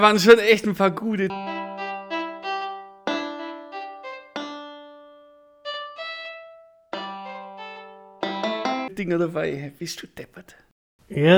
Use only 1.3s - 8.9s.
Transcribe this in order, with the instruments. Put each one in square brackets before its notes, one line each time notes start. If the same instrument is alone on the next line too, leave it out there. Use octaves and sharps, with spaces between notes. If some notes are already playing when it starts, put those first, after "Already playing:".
Already playing: [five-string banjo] G3
[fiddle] E4
G4
E4
G4
[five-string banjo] D4 [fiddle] E4
[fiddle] E4
G4
C5
[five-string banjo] D4
[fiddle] D5
E5
[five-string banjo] G3 [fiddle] D5
[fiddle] C5
A4
[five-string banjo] G3 [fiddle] E4
[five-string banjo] A3
C4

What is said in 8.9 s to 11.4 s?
Dinge dabei. Bist du deppert? Ja,